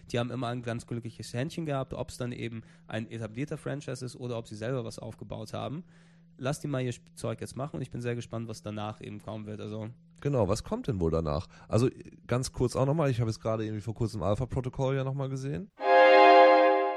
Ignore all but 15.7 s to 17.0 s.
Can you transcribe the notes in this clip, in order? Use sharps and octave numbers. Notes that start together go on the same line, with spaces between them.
D#4 G4 C5 F5 G#5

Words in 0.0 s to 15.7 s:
die haben immer ein ganz glückliches Händchen gehabt, ob es dann eben ein etablierter Franchise ist oder ob sie selber was aufgebaut haben. Lass die mal ihr Zeug jetzt machen und ich bin sehr gespannt, was danach eben kommen wird. Also Genau, was kommt denn wohl danach? Also ganz kurz auch nochmal, ich habe jetzt gerade irgendwie vor kurzem Alpha-Protokoll ja nochmal gesehen.